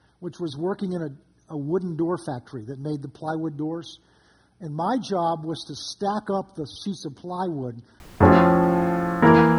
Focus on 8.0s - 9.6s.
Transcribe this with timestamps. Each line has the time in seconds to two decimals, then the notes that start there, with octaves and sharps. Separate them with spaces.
8.20 A2 F3 C#4 F4
9.22 E3 A#3 E4 A#4